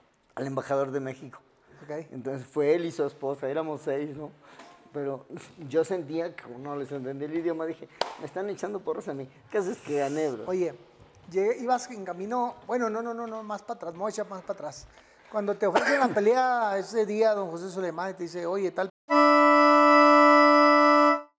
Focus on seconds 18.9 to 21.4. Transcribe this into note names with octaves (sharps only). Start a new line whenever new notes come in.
D4 E5 B5